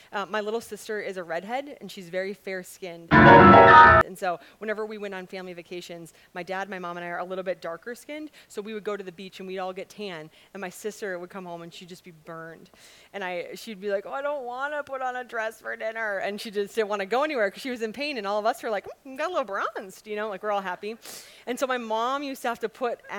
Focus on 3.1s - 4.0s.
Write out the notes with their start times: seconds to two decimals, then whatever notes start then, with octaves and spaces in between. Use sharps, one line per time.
3.11 B1 A2 D3 F4 B5 A6
3.25 C#4 F#4 A#4 C#5 D5
3.38 G2 A#2 F5 E6
3.52 F#4 G4 A#4 C#5 E5 G#5
3.67 A#5 D#6 F#6 G6 A6 A#6
3.83 A#1